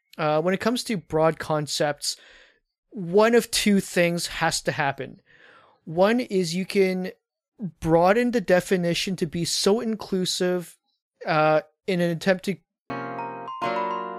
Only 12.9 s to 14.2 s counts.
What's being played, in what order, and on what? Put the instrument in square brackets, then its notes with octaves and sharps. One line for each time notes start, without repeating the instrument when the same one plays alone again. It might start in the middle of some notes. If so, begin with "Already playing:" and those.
Already playing: [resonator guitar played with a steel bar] C3 F3 A#3 C#4
[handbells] A#5
C6
[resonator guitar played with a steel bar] F#3 A#3 D4 F4 [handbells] A#5
[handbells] B5
C6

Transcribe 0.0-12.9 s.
uh, when it comes to broad concepts, one of two things has to happen. One is you can broaden the definition to be so inclusive uh, in an attempt to